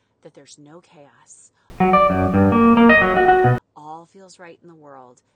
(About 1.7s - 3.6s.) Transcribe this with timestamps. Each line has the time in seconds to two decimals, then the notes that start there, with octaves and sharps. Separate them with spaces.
1.80 F#3
1.93 D5
2.10 F#2
2.34 G2
2.52 A#3
2.77 A#3
2.89 D#5
3.01 F#3
3.17 F#4
3.28 F#4
3.44 B2